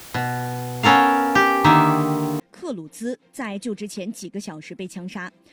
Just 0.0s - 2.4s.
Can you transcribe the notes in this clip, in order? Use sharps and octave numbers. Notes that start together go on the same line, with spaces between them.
B2
B3 C#4 A4 A#4 F5
G4
D3 D#3 A#3 D#4 E5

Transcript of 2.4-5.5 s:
克鲁兹在就职前几个小时被枪杀。